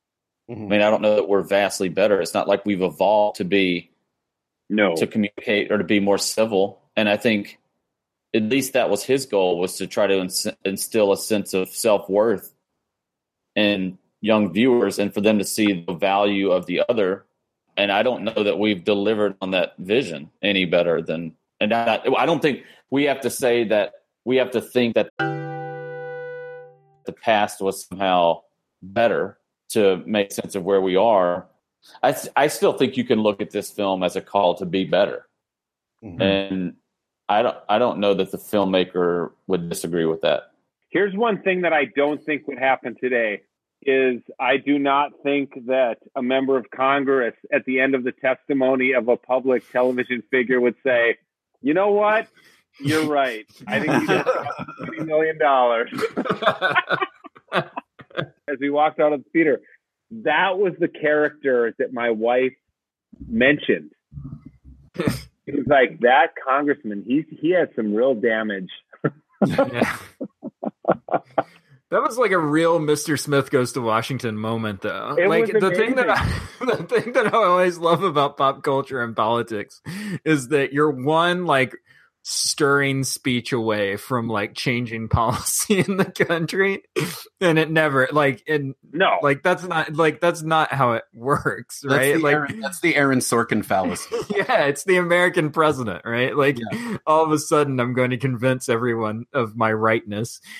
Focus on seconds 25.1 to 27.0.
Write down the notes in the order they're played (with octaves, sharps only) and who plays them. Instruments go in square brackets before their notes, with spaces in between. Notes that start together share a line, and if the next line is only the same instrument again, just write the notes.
[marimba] D3 E4 G6 [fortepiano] G4 [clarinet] B4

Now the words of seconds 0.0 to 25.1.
Mm-hmm. I mean, I don't know that we're vastly better. It's not like we've evolved to be No, to communicate or to be more civil. And I think at least that was his goal was to try to ins- instill a sense of self worth in young viewers and for them to see the value of the other. And I don't know that we've delivered on that vision any better than. And I, I don't think we have to say that we have to think that